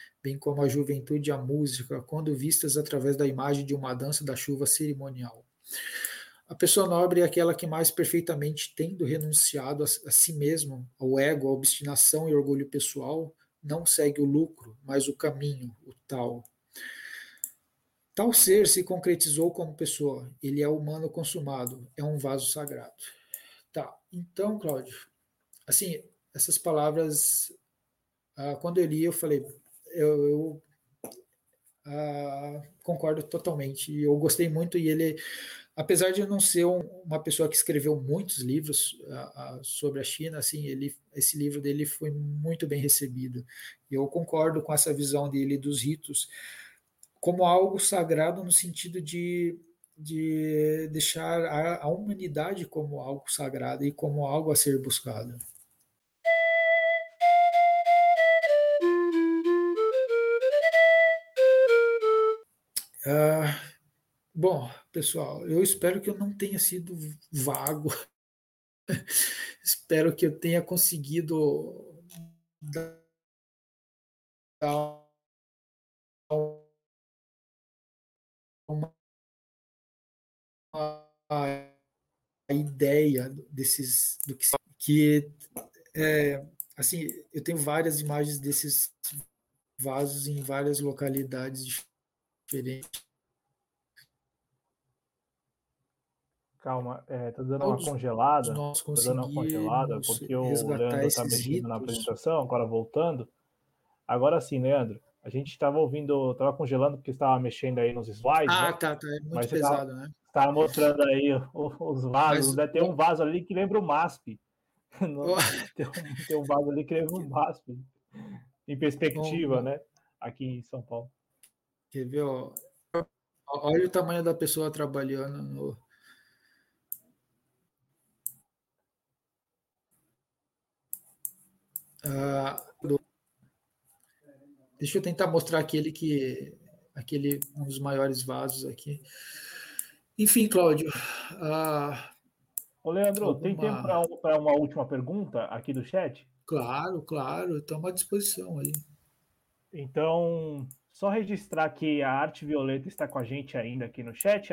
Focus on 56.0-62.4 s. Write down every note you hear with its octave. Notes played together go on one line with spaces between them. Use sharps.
E5
F5
F5
F5
E5
E5
D5
F4
E4
F4
A4
C5
A#4
C5
D5
E5
E5
C5
A#4
A4